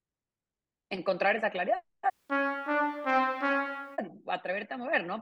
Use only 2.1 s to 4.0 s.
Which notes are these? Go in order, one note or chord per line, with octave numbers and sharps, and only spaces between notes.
C#4
D4
C4
C#4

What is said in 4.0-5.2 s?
atreverte a mover, ¿no?